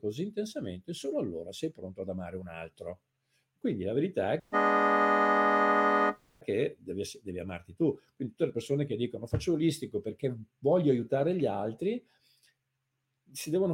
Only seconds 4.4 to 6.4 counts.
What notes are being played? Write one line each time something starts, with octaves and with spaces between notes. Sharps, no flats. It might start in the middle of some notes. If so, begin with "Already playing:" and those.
G#3 B3 D4 G#4 D#5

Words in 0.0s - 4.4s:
così intensamente, solo allora sei pronto ad amare un altro. Quindi la verità è